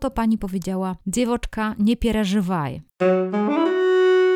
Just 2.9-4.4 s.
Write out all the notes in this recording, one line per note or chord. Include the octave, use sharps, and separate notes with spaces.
F#3
G#3
D4
E4
F#4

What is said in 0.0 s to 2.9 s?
to pani powiedziała: Dziewoczka, nie piereżywaj.